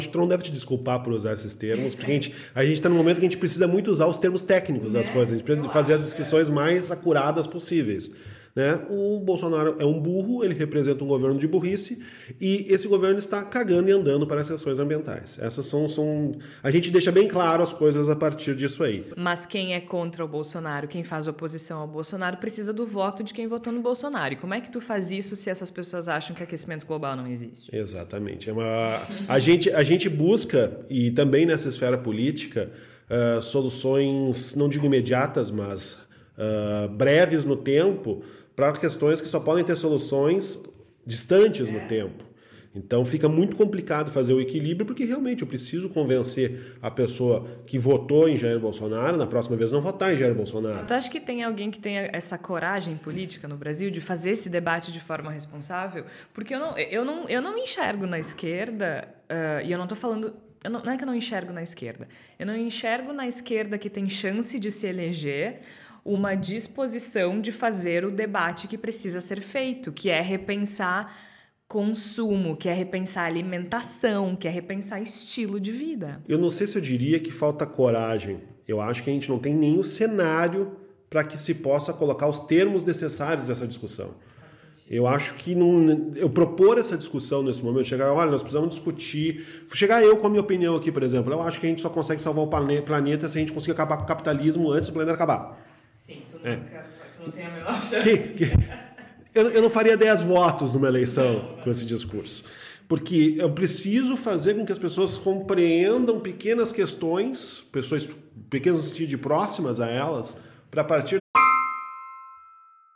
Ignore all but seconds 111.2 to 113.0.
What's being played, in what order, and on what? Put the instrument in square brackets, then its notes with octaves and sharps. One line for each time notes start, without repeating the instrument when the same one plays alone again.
[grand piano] C6 D#6 E6 C7 D7